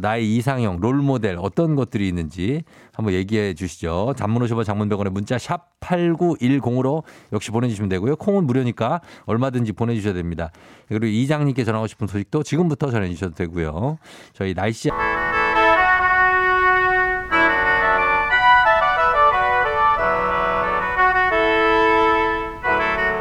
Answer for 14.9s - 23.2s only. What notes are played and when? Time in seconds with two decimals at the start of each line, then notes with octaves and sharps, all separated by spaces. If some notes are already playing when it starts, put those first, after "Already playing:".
Already playing: E2 E3 A3
14.98 E4 A4
15.15 F#4
15.32 E4 A4
15.54 E4 A4
15.76 F#4
15.99 F#4
17.31 F#2 F#3 D4 E4
17.48 F#4
17.65 F#4
17.81 E5 A5
17.98 A5 D6
18.31 F#5 B5
18.64 E5 A5
18.81 D5 F#5
18.97 B4 E5
19.14 A4 D5
19.31 F#4 B4
19.64 A4 D5
19.97 E2 B2 F#3 D4 B4 E5
20.31 B4 E5
20.63 A4 D5
20.80 F#4 B4
20.97 F#4
21.14 F#4
21.30 E4 A4
22.63 F#2 D3 F#3 A3 E4 F#4 B4
22.79 E4 A4
22.96 F#4